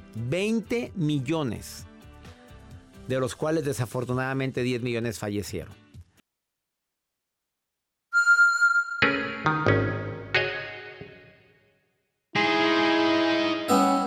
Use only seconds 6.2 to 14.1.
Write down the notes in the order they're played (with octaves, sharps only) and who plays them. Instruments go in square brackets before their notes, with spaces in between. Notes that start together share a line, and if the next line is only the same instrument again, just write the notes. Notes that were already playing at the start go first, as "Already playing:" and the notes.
[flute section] F6
[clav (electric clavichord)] A3 C#4 G#4 A#4 B4
D#3
G#1 C#4
F#4 G#4 C#5 D#5
[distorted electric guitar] D#4 C5 [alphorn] E4 [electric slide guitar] G#4
[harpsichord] G3 B3 E5 [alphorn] C#4